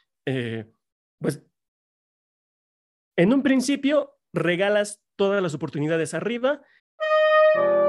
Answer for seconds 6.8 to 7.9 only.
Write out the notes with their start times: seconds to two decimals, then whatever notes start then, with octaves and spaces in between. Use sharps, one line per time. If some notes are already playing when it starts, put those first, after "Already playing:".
7.01 D#5
7.55 C3 F3 G#3 D5